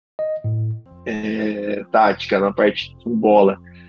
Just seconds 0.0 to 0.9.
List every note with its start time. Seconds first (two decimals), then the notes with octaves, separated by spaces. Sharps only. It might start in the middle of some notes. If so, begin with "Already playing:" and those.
0.19 D#5
0.44 A2